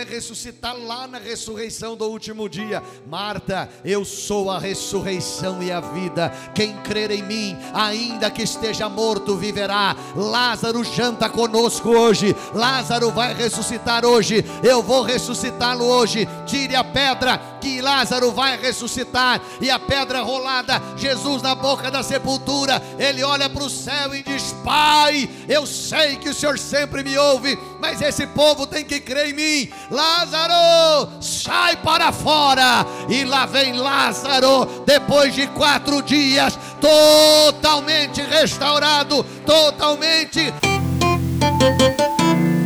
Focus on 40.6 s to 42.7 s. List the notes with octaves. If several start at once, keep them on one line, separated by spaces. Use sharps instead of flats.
F2 C3 E3 G4
F4
D4
C4
C4
D4
D3 F3 B3 D4 E4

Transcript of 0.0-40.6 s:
ressuscitar lá na ressurreição do último dia. Marta, eu sou a ressurreição e a vida. Quem crer em mim, ainda que esteja morto, viverá. Lázaro janta conosco hoje. Lázaro vai ressuscitar hoje. Eu vou ressuscitá-lo hoje. Tire a pedra que Lázaro vai ressuscitar. E a pedra rolada, Jesus na boca da sepultura, ele olha para o céu e diz: Pai, eu sei que o Senhor sempre me ouve, mas esse povo tem que crer em mim. Lázaro, sai para fora. E lá vem Lázaro, depois de quatro dias, totalmente restaurado, totalmente